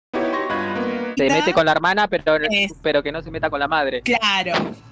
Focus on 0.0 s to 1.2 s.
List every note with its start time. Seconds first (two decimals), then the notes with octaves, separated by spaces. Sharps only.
0.14 B3 D#4 E4 F#4 G4 C#5
0.33 C6 C#6 A#6
0.50 G2 F4 D#5 B5 F#6 G#6
0.75 A#3 B3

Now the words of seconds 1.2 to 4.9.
Se mete con la hermana, pero, Es- pero que no se meta con la madre. Claro,